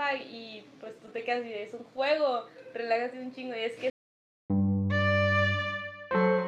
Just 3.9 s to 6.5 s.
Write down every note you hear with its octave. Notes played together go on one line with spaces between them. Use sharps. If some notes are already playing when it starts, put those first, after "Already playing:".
G2
D5
F#3 A4 C5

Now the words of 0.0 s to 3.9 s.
y pues tú te quedas y es un juego, relájate un chingo y es que